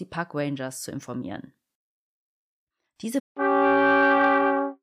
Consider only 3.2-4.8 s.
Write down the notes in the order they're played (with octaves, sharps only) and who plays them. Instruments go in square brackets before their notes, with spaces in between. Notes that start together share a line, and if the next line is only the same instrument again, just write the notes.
[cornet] C#4 [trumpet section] G4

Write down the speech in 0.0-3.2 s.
Park Rangers zu informieren. Diese